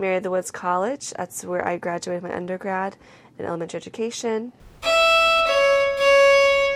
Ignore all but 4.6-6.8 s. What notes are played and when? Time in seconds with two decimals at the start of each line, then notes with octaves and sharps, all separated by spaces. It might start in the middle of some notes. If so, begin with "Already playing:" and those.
4.83 E5
5.47 C#5
5.99 C#5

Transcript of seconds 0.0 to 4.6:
Mary of the Woods College. That's where I graduated my undergrad in elementary education,